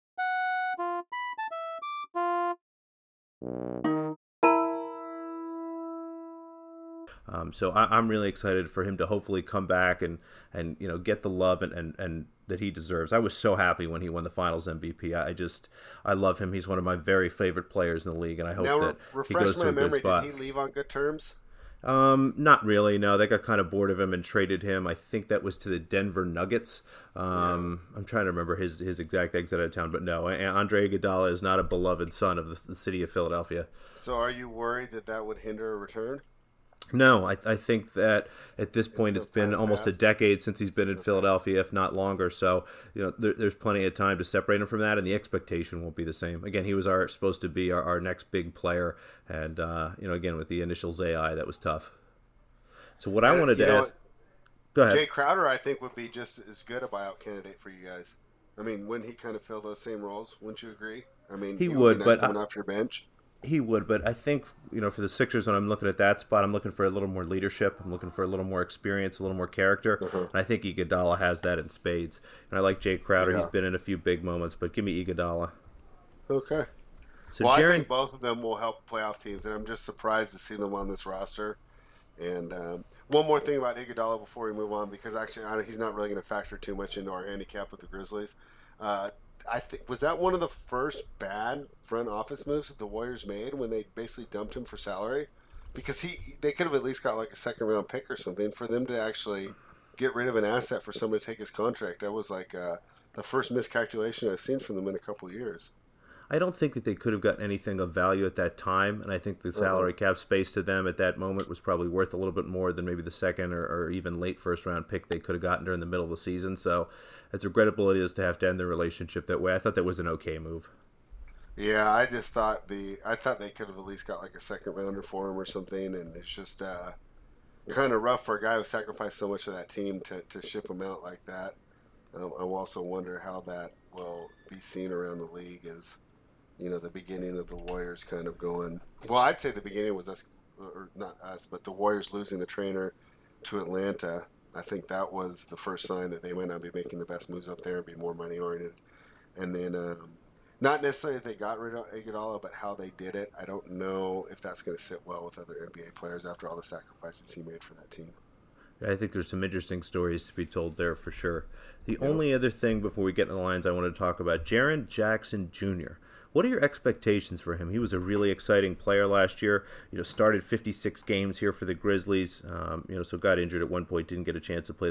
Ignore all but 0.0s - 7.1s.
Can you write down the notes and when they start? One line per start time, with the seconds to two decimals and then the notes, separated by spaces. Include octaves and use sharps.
0.18 F#5
0.79 F4
1.13 B5
1.38 A5
1.51 E5
1.82 D6
2.15 F4
3.41 B1
3.84 D#3 D#4
4.43 E4 A#4 A5 A#5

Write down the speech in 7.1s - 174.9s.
Um, so I, am really excited for him to hopefully come back and and you know get the love and and, and that he deserves. I was so happy when he won the Finals MVP. I just I love him. He's one of my very favorite players in the league, and I hope now, that he goes to a memory, good spot. Did he leave on good terms? Um, not really. No, they got kind of bored of him and traded him. I think that was to the Denver Nuggets. Um, yeah. I'm trying to remember his his exact exit out of town, but no, Andre Iguodala is not a beloved son of the, the city of Philadelphia. So, are you worried that that would hinder a return? No, I, I think that at this point it's been almost a decade since he's been in. Philadelphia, if not longer. So you know there, there's plenty of time to separate him from that, and the expectation won't be the same. Again, he was our supposed to be our, our next big player, and uh, you know again with the initials AI, that was tough. So what I wanted to ask, go ahead. Jae Crowder, I think would be just as good a buyout candidate for you guys. I mean, wouldn't he kind of fill those same roles? Wouldn't you agree? I mean, he, he would, nice but coming I, off your bench. He would, but I think you know for the Sixers, when I'm looking at that spot, I'm looking for a little more leadership. I'm looking for a little more experience, a little more character, uh-huh. and I think Iguodala has that in spades. And I like Jae Crowder; yeah. he's been in a few big moments, but give me Iguodala. Okay. So well. I think both of them will help playoff teams, and I'm just surprised to see them on this roster. And um, one more thing about Iguodala before we move on, because actually he's not really going to factor too much into our handicap with the Grizzlies. Uh, I think was that one of the first bad front office moves that the Warriors made when they basically dumped him for salary, because he they could have at least got like a second round pick or something for them to actually get rid of an asset for someone to take his contract. That was like uh, the first miscalculation I've seen from them in a couple years. I don't think that they could have gotten anything of value at that time, and I think the salary uh-huh. cap space to them at that moment was probably worth a little bit more than maybe the second or, or even late first round pick they could have gotten during the middle of the season. So, as regrettable it is to have to end their relationship that way, I thought that was an okay move. Yeah, I just thought the I thought they could have at least got like a second rounder for him or something, and it's just uh, kind of rough for a guy who sacrificed so much of that team to, to ship him out like that. Um, I also wonder how that will be seen around the league as you know, the beginning of the Warriors kind of going. Well, I'd say the beginning was us, or not us, but the Warriors losing the trainer to Atlanta. I think that was the first sign that they might not be making the best moves up there and be more money oriented. And then, um, not necessarily they got rid of Iguodala, but how they did it. I don't know if that's going to sit well with other NBA players after all the sacrifices he made for that team. I think there's some interesting stories to be told there for sure. The only other thing before we get in the lines I want to talk about, Jaren Jackson Jr. What are your expectations for him? He was a really exciting player last year. You know, started 56 games here for the Grizzlies. Um, you know, so got injured at one point, didn't get a chance to play